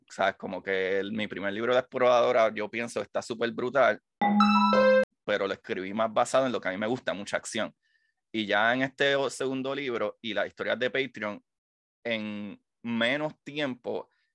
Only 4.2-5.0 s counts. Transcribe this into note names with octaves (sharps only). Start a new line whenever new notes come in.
G#3
E6
B5
C5